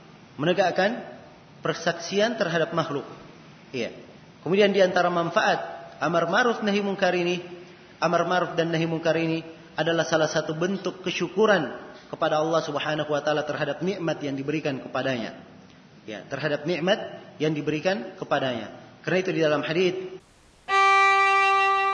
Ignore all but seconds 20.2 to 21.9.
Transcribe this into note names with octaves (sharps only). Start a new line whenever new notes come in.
G4